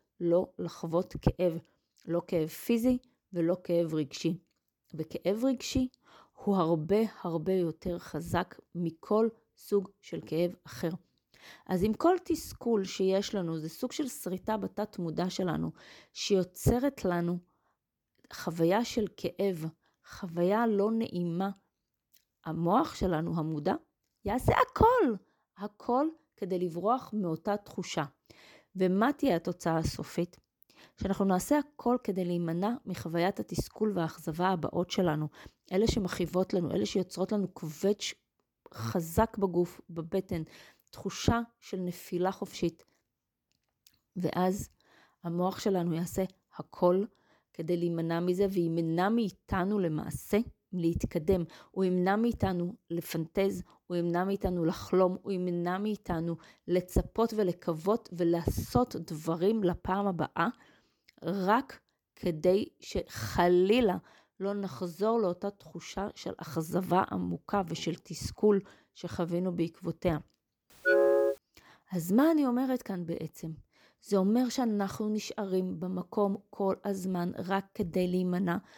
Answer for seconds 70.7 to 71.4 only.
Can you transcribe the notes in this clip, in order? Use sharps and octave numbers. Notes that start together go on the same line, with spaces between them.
F4 G#4 C#5 F#6